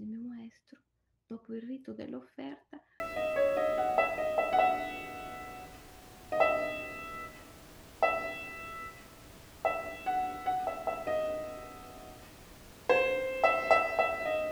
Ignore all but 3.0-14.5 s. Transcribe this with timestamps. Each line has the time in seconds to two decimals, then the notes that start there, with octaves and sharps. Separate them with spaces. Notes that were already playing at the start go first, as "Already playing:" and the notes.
Already playing: E5
3.16 D#5
3.36 C#5
3.57 D#5
3.78 F#5
3.98 E5
4.18 D#5
4.38 E5
4.53 F#5
4.59 E5
6.32 D#5
6.40 E5
8.02 E5
9.65 E5
10.06 F#5
10.46 F#5
10.67 E5
10.87 E5
11.07 D#5
12.89 C5
13.44 E5
13.71 E5
13.99 E5
14.25 D#5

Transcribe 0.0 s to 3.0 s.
mio maestro, dopo il rito dell'offerta,